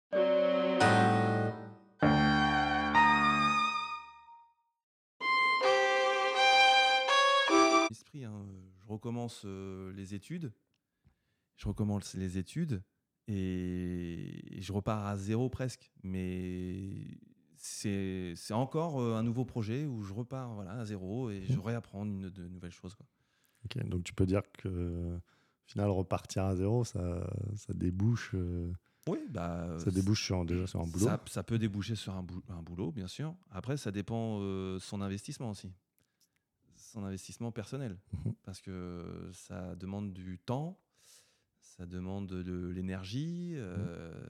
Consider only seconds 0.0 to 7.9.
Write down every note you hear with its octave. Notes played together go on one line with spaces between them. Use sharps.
F#3 C4 D5
A2 G3 D#4 F#5
D2 G5
A#5 D#6
C6
G4 C5
G5
C#5
E4 G4 D6